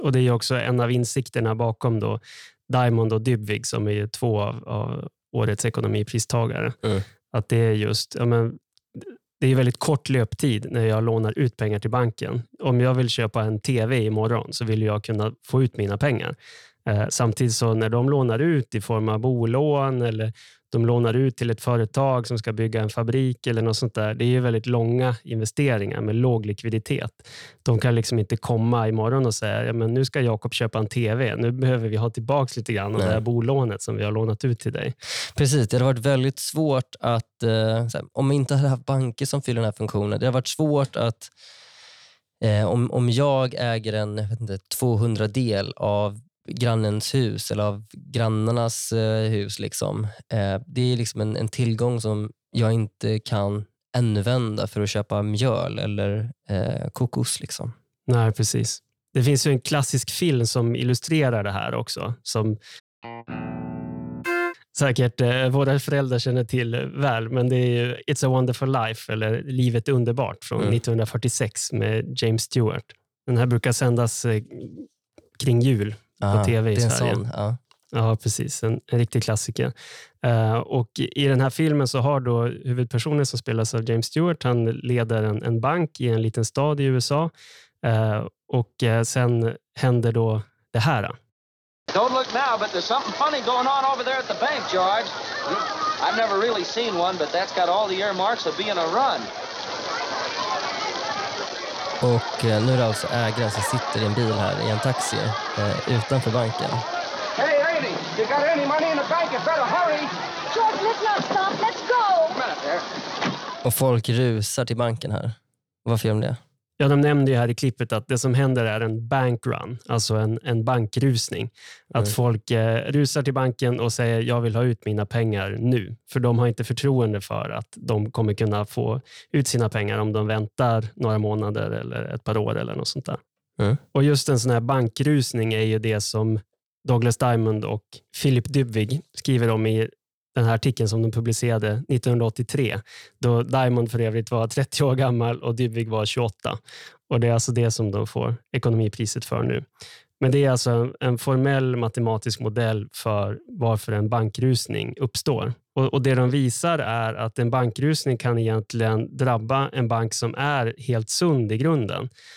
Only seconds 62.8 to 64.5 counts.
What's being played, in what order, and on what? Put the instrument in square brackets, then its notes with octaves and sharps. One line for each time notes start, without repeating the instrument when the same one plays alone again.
[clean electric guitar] A#2
B1 E2 A2
[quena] F4 [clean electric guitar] C5